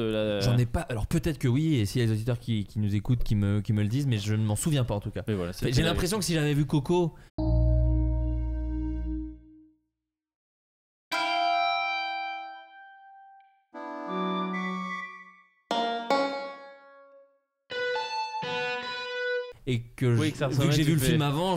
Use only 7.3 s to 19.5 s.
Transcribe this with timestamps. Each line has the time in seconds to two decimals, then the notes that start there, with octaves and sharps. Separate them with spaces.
7.38 A#1 D#4
11.12 E4 F5 G5
13.74 B3 D4 E4
14.07 F#3 D6
14.53 C#6 D6 B6
15.71 A#3
16.10 C#4
17.72 B4
17.96 A5
18.43 B3
18.83 B4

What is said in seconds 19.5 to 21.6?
et que, je- Oui, que ça vu ressemblait, que j'ai vu le fais- film avant,